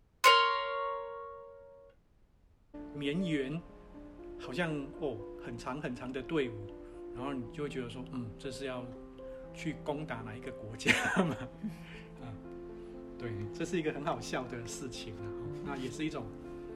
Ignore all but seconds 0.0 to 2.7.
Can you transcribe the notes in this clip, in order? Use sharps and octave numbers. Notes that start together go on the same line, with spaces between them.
A#4 C#5 C6